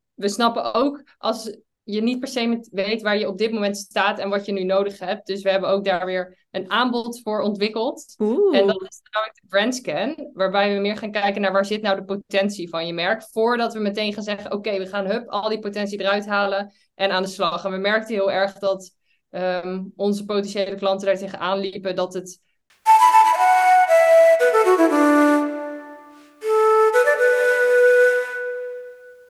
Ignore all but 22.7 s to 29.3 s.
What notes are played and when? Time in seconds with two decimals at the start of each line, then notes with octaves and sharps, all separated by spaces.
22.87 A5
23.00 B5
23.13 A5
23.25 B5
23.34 E5
23.38 F#5
23.88 E5
24.40 B4
24.53 A4
24.65 F#4
24.78 E4
24.90 D4
26.43 A4
26.93 B4
27.05 D5
27.18 B4